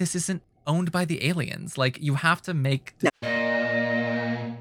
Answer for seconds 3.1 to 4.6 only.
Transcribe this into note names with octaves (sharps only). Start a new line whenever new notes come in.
A#2 D#5